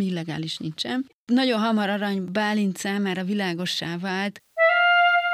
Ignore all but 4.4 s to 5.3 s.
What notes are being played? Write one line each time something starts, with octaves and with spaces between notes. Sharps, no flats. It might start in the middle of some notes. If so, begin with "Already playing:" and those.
E5
F5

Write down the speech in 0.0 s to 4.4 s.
illegális nincsen. Nagyon hamar Arany Bálint számára világossá vált,